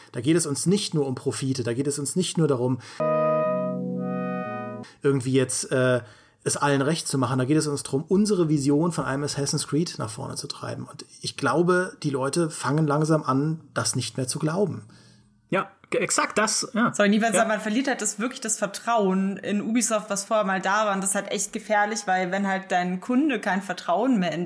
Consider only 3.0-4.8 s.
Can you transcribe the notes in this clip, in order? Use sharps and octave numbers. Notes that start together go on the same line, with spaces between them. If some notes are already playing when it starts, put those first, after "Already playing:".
Already playing: D#3 A#3 B4 D#5
C#3 F#3 B3
D#5 F#5
A#2 G#3 B3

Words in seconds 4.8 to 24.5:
irgendwie jetzt äh, es allen recht zu machen. Da geht es uns darum, unsere Vision von einem Assassin's Creed nach vorne zu treiben. Und ich glaube, die Leute fangen langsam an, das nicht mehr zu glauben. Ja, exakt das, ja. So, nie, ja. man verliert halt das wirklich das Vertrauen in Ubisoft, was vorher mal da war. Und das ist halt echt gefährlich, weil wenn halt dein Kunde kein Vertrauen mehr in